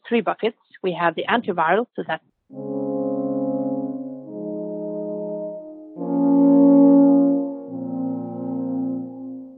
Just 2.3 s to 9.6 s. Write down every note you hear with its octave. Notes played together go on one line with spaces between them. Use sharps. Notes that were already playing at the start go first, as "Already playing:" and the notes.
C#3 G#3 C4
F3 G#3 D#4
F3 A#3 C#4
A#2 F3 C4